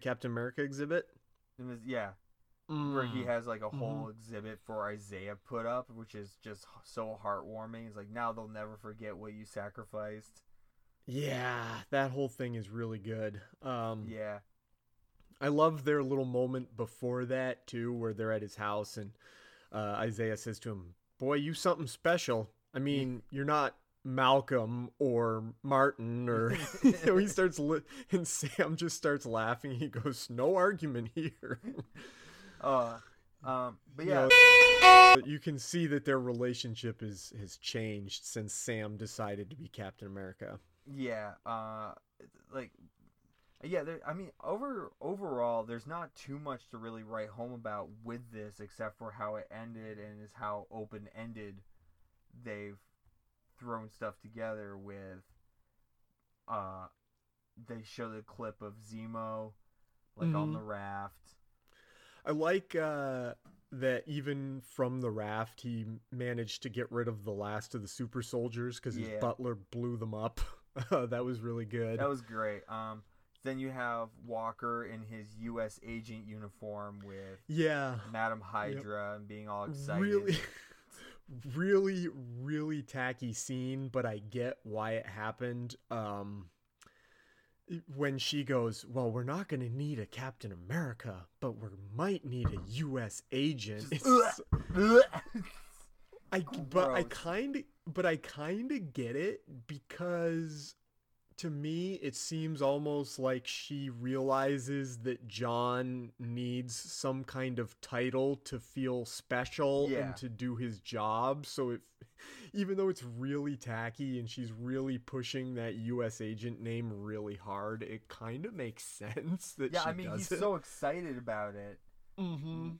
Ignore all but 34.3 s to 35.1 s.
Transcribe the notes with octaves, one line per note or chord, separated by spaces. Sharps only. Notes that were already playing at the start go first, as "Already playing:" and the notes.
Already playing: B4
F#4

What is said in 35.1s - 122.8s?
know, you can see that their relationship is has changed since Sam decided to be Captain America. yeah, uh, like, yeah. There, I mean, over overall, there's not too much to really write home about with this, except for how it ended and is how open ended they've thrown stuff together with. Uh, they show the clip of Zemo, like on Mhm. the raft. I like uh, that even from the raft, he managed to get rid of the last of the super soldiers because Yeah. his butler blew them up. that was really good. That was great. Um, then you have Walker in his U.S. agent uniform with yeah, Madam Hydra and being all excited. really, really, really tacky scene, but I get why it happened. Um, when she goes, well, we're not going to need a Captain America, but we might need a U.S. agent. Just- I but I kind of but I kind of get it because to me it seems almost like she realizes that John needs some kind of title to feel special Yeah. and to do his job so if even though it's really tacky and she's really pushing that US agent name really hard it kind of makes sense that yeah, I mean, he's it. so excited about it. mm-hmm.